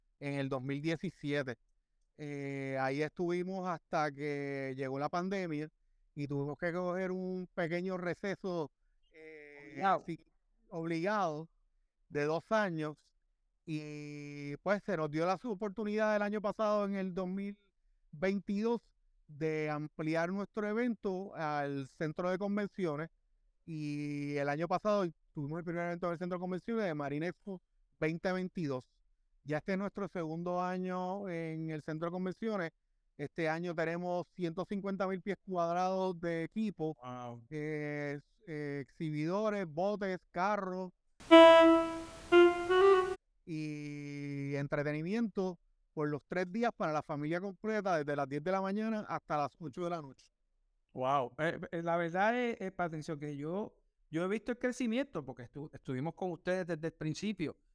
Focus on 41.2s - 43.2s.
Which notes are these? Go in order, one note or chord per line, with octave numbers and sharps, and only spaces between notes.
E4
F4
F#4
G4
F#4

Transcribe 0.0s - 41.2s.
en el 2017. Eh, ahí estuvimos hasta que llegó la pandemia y tuvimos que coger un pequeño receso eh, obligado de dos años. Y pues se nos dio la oportunidad el año pasado, en el 2022, de ampliar nuestro evento al centro de convenciones. Y el año pasado tuvimos el primer evento del centro de convenciones de Marinexpo 2022. Ya este es nuestro segundo año en el centro de convenciones. Este año tenemos 150 mil pies cuadrados de equipo, eh, exhibidores, botes, carros